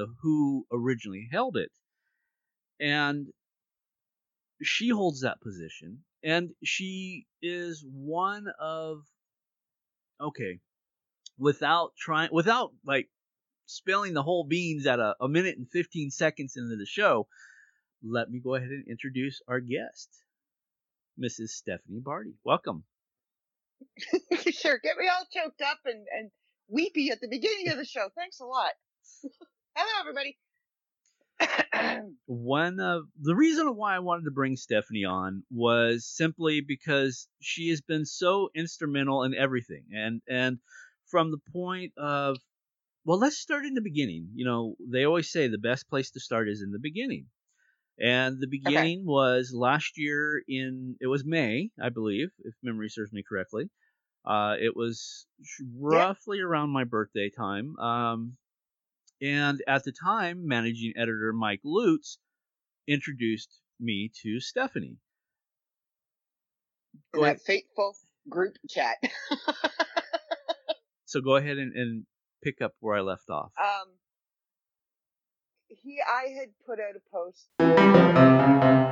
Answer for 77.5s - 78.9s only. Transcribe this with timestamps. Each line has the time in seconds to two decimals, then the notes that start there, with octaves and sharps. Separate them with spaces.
77.60 E3
77.77 G3
77.94 F3
78.16 C3
78.39 C#3
78.62 C3